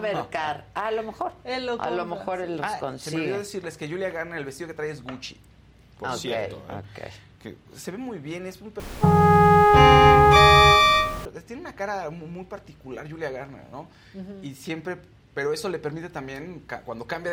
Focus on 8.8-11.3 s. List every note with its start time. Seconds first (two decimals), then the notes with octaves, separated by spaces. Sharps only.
9.03 F#2 D#3 F3 G#4
9.74 E1 C#2 D3 C4
10.32 D#5 D6